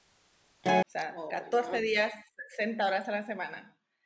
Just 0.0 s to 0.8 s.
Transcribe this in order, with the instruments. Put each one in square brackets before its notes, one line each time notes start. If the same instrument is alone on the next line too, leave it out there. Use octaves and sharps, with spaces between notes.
[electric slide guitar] F#3 [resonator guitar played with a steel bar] A3 G#5